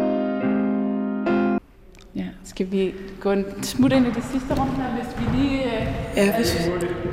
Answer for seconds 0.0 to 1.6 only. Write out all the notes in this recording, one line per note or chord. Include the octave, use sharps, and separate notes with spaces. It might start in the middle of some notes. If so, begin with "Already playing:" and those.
Already playing: G#3 C4 D#4 F4 G4 C5
G#3 C4 G4 C5
G#3 C4 F4 G4 C5